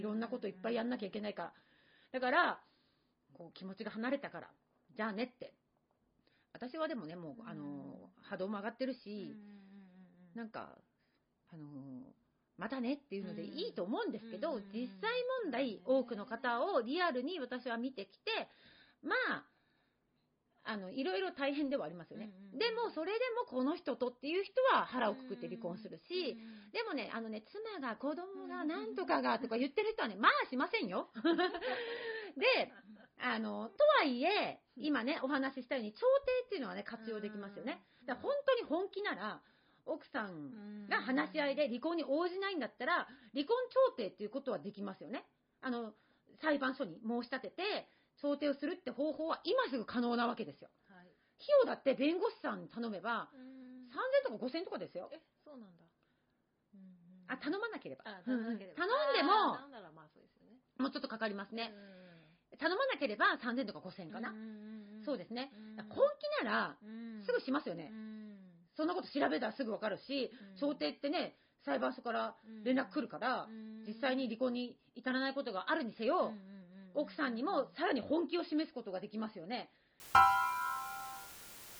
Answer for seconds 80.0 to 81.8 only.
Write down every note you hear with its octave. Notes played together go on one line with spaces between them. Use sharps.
G5 B5 C6 E6 F6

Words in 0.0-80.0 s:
いろんなこといっぱいやんなきゃいけないから。だから、こう気持ちが離れたから、じゃあねって。私はでもね、もう、あの、波動も上がってるし、なんか、あの、またねっていうのでいいと思うんですけど、実際問題、多くの方をリアルに私は見てきて、まあ、あの、いろいろ大変ではありますよね。でも、それでもこの人とっていう人は腹をくくって離婚するし、でもね、あのね、妻が子供がなんとかがとか言ってる人はね、まあしませんよ。で、あの、とはいえ、今ね、お話ししたように、調停っていうのはね、活用できますよね。だから本当に本気なら、奥さんが話し合いで離婚に応じないんだったら、離婚調停っていうことはできますよね。あの、裁判所に申し立てて、調停をするって方法は今すぐ可能なわけですよ。費用だって弁護士さんに頼めば、3000とか5000とかですよ。え、そうなんだ。あ、頼まなければ。あ、頼まなければ。頼んでも。もうちょっとかかりますね。頼まなければ3000とか5000かな。そうですね。うん本気なら、すぐしますよね。そんなこと調べたらすぐわかるしうん、調停ってね、裁判所から連絡来るから、実際に離婚に至らないことがあるにせよ、奥さんにもさらに本気を示すことができますよね。